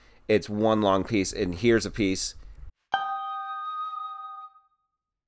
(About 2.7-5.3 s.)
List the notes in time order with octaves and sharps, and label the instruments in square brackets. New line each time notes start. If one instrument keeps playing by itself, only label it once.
[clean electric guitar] G5 [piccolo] D#6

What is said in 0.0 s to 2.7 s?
it's one long piece and here's a piece.